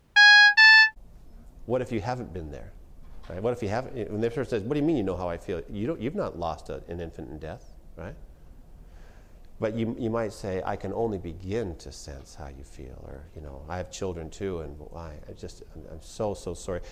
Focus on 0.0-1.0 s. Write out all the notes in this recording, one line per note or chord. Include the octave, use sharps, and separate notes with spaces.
G#5
A5